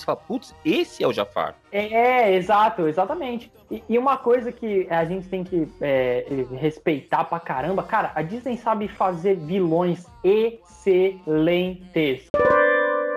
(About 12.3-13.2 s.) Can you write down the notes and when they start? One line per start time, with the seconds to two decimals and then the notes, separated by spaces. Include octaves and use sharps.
12.34 D5
12.39 B4
12.45 C5
12.50 D5